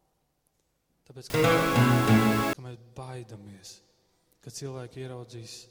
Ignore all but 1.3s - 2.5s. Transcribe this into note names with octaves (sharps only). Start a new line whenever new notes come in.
D#3
E3 G#3 C#4 E4
B2
A2